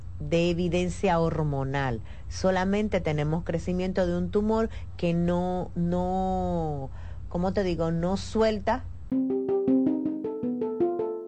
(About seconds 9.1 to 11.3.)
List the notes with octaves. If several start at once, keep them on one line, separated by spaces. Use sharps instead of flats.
C4
G4
G4
C4
D#4
D#4
A4
B3
A4
F4
A4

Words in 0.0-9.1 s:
de evidencia hormonal. Solamente tenemos crecimiento de un tumor que no, no, ¿cómo te digo? No suelta